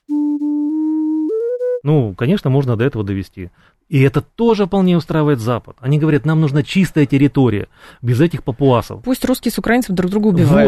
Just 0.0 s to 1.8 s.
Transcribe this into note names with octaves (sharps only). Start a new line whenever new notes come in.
D4
D4
D#4
A4
A#4
B4
B4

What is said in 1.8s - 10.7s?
Ну, конечно, можно до этого довести. И это тоже вполне устраивает Запад. Они говорят, нам нужна чистая территория, без этих папуасов. Пусть русские с украинцем друг друга убивают.